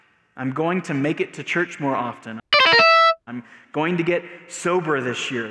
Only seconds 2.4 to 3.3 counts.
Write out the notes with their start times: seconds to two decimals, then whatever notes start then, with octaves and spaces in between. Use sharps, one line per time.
2.54 D5
2.60 C5
2.66 E4
2.73 A#4
2.79 E5